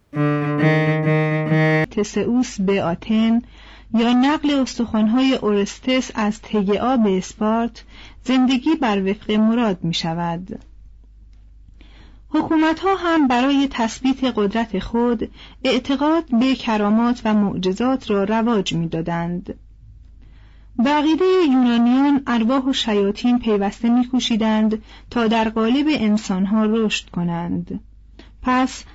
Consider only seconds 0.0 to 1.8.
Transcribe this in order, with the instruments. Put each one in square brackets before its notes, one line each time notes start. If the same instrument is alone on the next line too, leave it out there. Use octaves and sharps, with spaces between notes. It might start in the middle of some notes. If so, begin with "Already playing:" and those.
[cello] D3
D#3
D#3
D#3